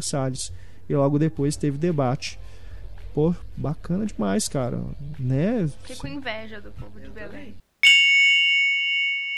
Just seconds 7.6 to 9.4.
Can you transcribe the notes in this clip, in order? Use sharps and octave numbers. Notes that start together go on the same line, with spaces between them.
C#7 F7 F#7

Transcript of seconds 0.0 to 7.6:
Salles. E logo depois teve debate. Pô, bacana demais, cara. Né? Fiquei com inveja do povo de Belém.